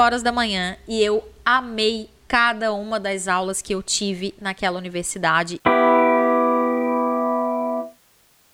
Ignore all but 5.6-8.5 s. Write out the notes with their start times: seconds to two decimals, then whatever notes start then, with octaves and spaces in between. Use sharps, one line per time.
5.66 B3 E4 G4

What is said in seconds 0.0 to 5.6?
horas da manhã e eu amei cada uma das aulas que eu tive naquela universidade